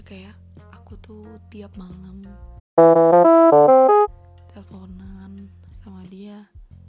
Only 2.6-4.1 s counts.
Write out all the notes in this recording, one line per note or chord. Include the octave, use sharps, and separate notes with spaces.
E3
E3
F3
E4
D3
C4
G#4